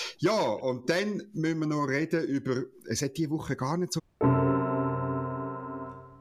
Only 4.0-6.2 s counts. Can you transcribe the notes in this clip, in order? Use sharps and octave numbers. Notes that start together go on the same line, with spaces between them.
F#2 C3 A4